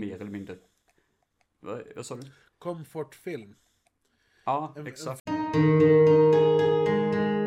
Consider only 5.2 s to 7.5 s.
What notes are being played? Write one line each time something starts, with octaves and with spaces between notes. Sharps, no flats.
D#4
D#3
D#3
D#4
G#4
G#4
G#3
G#3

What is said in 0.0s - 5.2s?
mer eller mindre, vad, vad sa du? Comfortfilm. Ja, En, en exakt.